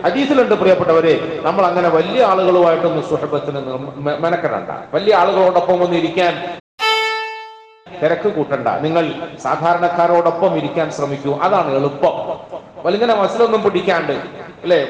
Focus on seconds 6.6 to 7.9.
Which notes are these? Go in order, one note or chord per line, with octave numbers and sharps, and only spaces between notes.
A4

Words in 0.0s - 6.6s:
ഹദീസിലുണ്ട് പ്രിയപ്പെട്ടവരെ നമ്മൾ അങ്ങനെ വലിയ ആളുകളുമായിട്ടൊന്നും സുഹൃത്തിന് മെനക്കെടണ്ട. വലിയ ആളുകളോടൊപ്പം ഒന്ന് ഇരിക്കാൻ